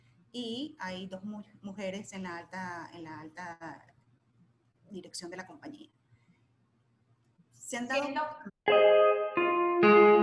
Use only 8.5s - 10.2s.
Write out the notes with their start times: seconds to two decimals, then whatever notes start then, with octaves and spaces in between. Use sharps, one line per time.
8.68 G#4 C5 D#5
9.37 F4
9.83 G#3